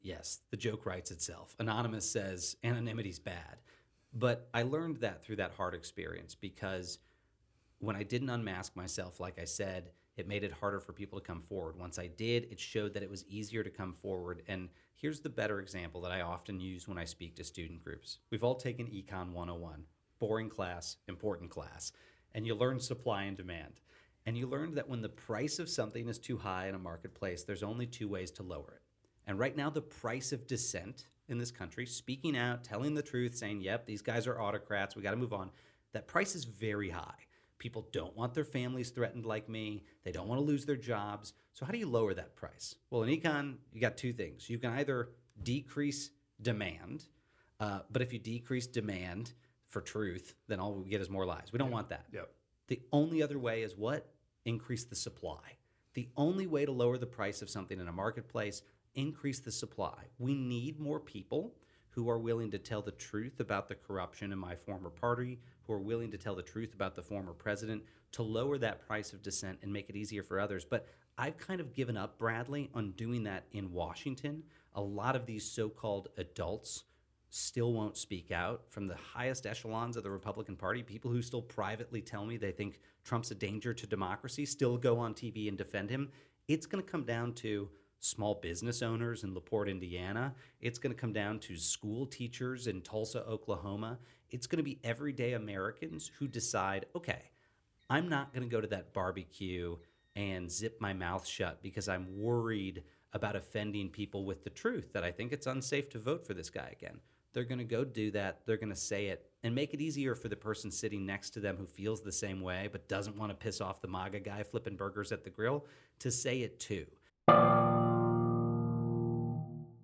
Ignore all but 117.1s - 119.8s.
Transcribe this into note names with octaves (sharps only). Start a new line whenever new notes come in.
D#2 A#2 F3 D5